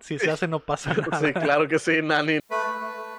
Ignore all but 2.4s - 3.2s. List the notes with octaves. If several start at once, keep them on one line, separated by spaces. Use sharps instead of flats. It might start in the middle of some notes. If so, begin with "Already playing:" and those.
A3 B4
A3
A3
A3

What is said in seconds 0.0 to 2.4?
Si se hace, no pasa nada. Sí, claro que sí, Nani.